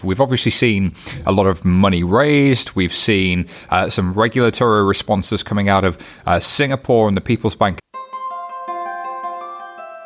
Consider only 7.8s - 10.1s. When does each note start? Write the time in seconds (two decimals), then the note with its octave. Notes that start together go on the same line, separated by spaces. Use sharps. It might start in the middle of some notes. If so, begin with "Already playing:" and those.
7.94 C5
8.13 C6
8.31 F5
8.49 C5
8.68 F4
8.86 G5
9.04 C5
9.23 F4
9.41 D6
9.60 G5
9.78 E5